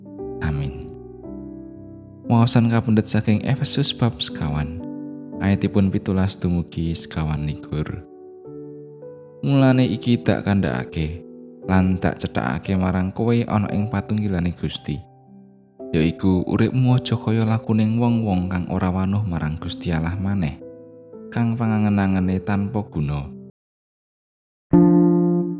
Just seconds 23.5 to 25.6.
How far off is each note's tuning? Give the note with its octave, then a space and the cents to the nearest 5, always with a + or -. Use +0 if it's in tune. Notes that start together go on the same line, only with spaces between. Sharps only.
F3 +0 D4 +0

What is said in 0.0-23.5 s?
Amin. Wawasan kapendet saking Efesus bab sekawan. Ayatipun pitulas dumugi sekawan likur. Mulane iki tak kandhakake lan tak cethakake marang kowe ana ing patunggilane Gusti yaiku uripmu aja kaya lakuning wong-wong kang ora wanuh marang Gusti Allah maneh kang pangangen-angene tanpa guna